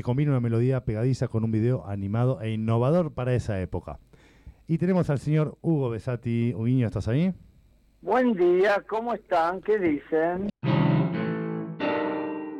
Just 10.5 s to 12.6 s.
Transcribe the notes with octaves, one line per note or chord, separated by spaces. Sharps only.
C2 D#3 F3 G3 C#4 E4
E3 A3
D4 D#4 G4 A4 A#4 D5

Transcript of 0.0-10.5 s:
combina una melodía pegadiza con un video animado e innovador para esa época. Y tenemos al señor Hugo Besati. Huguiño, ¿estás ahí? Buen día, ¿cómo están? ¿Qué dicen?